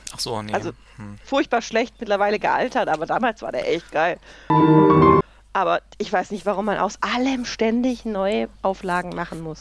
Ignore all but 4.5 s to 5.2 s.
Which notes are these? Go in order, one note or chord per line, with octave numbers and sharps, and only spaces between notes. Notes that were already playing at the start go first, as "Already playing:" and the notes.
Already playing: D#3 A5 B5
D#3
G3
C#6
E2
C6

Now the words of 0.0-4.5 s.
Ach so, nee. Also hm. furchtbar schlecht mittlerweile gealtert, aber damals war der echt geil.